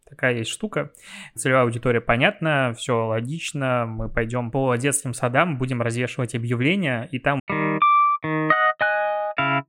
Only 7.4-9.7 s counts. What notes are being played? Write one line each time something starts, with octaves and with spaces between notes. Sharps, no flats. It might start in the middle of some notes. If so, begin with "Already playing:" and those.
D#3 G3
D6
D#3
D#5 F#5 F#6
D#5 G#5 F#6
C#3 E4 F5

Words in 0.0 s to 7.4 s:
Такая есть штука. Целевая аудитория понятна, все логично, мы пойдем по детским садам, будем развешивать объявления, и там